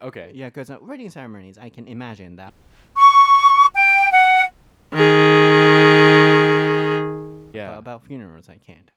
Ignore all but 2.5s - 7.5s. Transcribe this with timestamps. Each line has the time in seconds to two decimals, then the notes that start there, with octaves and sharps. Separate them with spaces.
2.97 C#6
3.74 G5
4.11 F#5
4.94 D#3 G#4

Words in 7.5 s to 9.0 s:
Yeah. But about funerals, I can't.